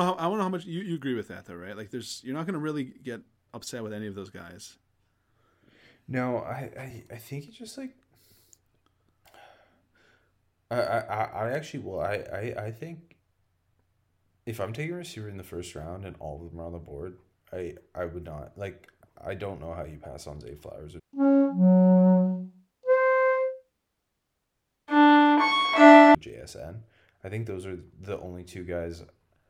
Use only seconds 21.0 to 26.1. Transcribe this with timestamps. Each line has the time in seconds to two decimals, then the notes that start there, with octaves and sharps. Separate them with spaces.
21.16 C#4
21.51 F#3
22.86 C5
24.90 D4
25.39 C#6
25.75 D4 E5